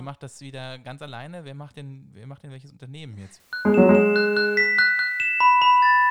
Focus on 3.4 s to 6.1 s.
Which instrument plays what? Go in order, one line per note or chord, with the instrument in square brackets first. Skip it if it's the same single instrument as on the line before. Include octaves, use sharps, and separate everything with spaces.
[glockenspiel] F#6
[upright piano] G#3
[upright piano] F#3 [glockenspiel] E7
[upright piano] G#3
[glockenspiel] E7
F#6
F#6
B6
F#6
F#6
E7
B5
B5
A6